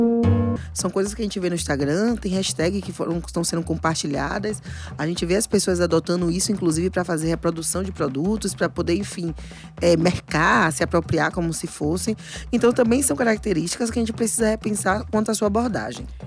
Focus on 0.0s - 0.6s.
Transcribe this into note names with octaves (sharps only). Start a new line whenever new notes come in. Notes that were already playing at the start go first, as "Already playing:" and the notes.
Already playing: A#3
G2